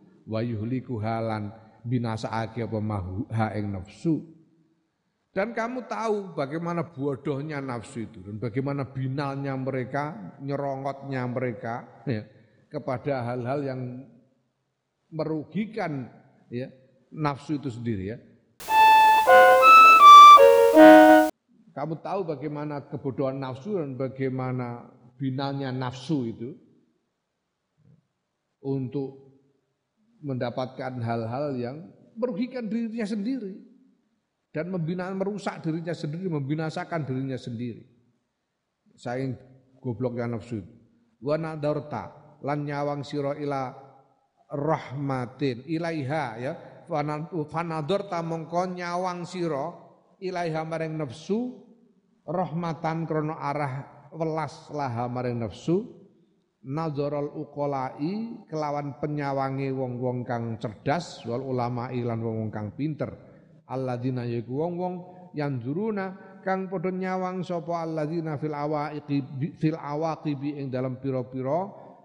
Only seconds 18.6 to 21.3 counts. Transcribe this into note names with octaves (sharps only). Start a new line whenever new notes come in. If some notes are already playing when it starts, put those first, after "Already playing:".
A5
C5 F#5
E6
D6
A#4 C#5
D#4 F#5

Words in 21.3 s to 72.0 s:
Kamu tahu bagaimana kebodohan nafsu dan bagaimana binanya nafsu itu untuk mendapatkan hal-hal yang merugikan dirinya sendiri dan membina merusak dirinya sendiri, membinasakan dirinya sendiri. Saing gobloknya nafsu. Wa nadarta lan nyawang sira ila rahmatin ilaiha ya fanadorta mongko nyawang sira ilaiha maring nafsu rahmatan krono arah welas laha maring nafsu nazarul uqolai kelawan penyawangi wong-wong kang cerdas wal ulama lan wong-wong kang pinter. Alladzina yaiku wong-wong yang juruna kang padha nyawang sapa alladzina fil awaiqi fil awaqibi ing dalam pira-pira